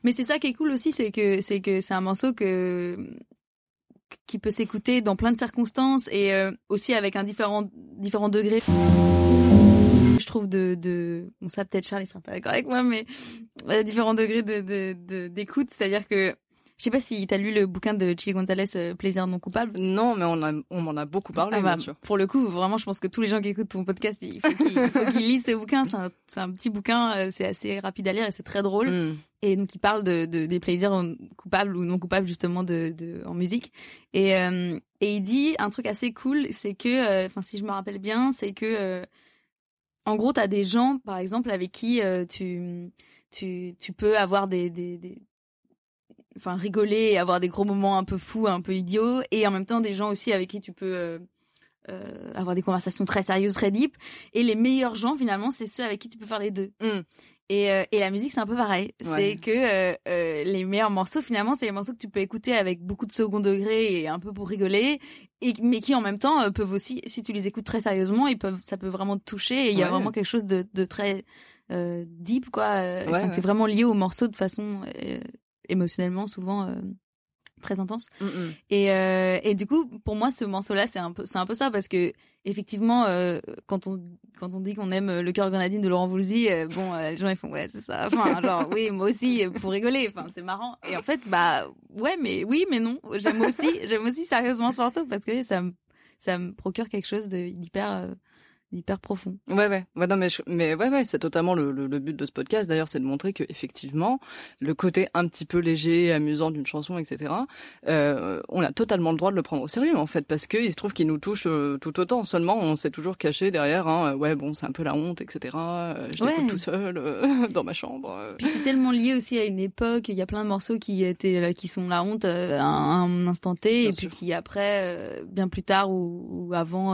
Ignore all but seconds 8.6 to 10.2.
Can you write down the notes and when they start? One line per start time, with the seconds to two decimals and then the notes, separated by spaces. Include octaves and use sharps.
8.68 F2
8.88 F2
9.08 F3
9.29 B3
9.50 G#1
9.71 G#3
9.91 B2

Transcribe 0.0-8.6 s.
Mais c'est ça qui est cool aussi, c'est que c'est que c'est un morceau que qui peut s'écouter dans plein de circonstances et euh, aussi avec un différent différents degrés